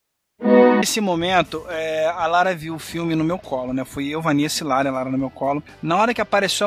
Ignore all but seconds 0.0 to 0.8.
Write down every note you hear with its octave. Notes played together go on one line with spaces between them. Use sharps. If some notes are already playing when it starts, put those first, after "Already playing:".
G#3 B3 D#4 F#4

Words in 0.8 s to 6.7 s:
esse momento, é, a Lara viu o filme no meu colo, né? Fui eu, Vanessa e Lara, a Lara no meu colo. Na hora que apareceu